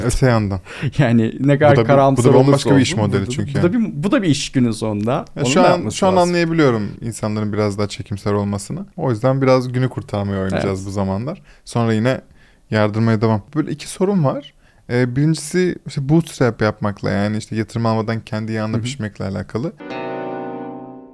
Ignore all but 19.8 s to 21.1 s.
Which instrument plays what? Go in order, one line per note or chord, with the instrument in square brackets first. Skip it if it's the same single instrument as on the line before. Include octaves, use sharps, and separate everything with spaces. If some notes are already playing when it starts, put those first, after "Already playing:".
Already playing: [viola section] D#3 F#3 B3 D4
[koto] C3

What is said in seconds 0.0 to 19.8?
Öte yandan. Yani ne kadar bu da karamsar bir, Bu da bambaşka bir iş modeli bu, çünkü. Bu, da bir, bu da bir iş günün sonunda. Ya şu an şu an anlayabiliyorum insanların biraz daha çekimser olmasını. O yüzden biraz günü kurtarmaya oynayacağız evet. bu zamanlar. Sonra yine yardırmaya devam. Böyle iki sorun var. Ee, birincisi işte bootstrap yapmakla yani işte yatırım almadan kendi yağında Hı-hı. pişmekle alakalı.